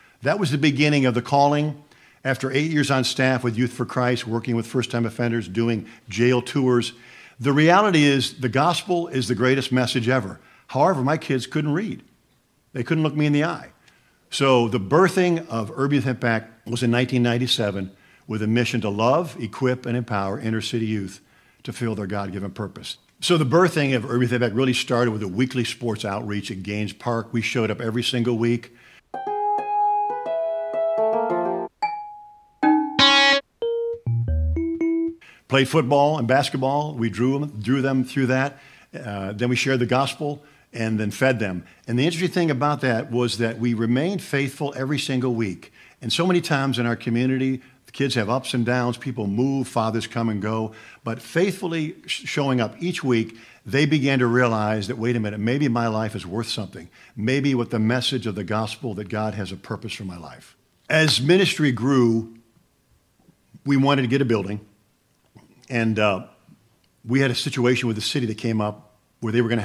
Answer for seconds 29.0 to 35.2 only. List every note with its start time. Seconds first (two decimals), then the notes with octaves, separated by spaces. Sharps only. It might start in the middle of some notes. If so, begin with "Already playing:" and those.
29.14 G5
29.27 G#4
29.58 G#5
30.10 B4
30.26 E5
30.73 E5
30.98 A3
31.13 A#3
31.30 F3
31.45 G4
31.82 G#5
32.63 C#4 D#4 G5
33.00 C#4 C6
33.62 A#4
34.07 A#2
34.28 D#2
34.56 E4
34.81 E4